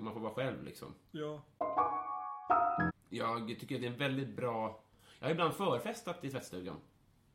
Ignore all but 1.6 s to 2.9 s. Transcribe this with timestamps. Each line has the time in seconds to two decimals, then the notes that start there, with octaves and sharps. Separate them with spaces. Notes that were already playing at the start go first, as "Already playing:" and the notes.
1.61 D#5 C6
1.77 F#5 G#5 C#6 D6
2.50 F5 F#5 A#5 D#6 E6
2.77 F1 D#4 G#6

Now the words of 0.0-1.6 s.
Man får vara själv liksom. Ja.